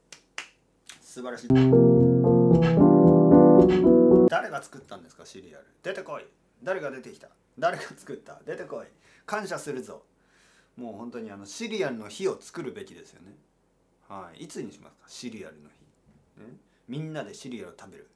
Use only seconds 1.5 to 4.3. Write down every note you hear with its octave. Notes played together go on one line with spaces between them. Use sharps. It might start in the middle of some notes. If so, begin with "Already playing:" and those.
Already playing: C3
F3 A#3
C3
F3 A#3
E3
G3 B3 D4 F4
E3
G3 B3 D4 F4
F#3
B3 E4
F#3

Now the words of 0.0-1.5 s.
素晴らしい。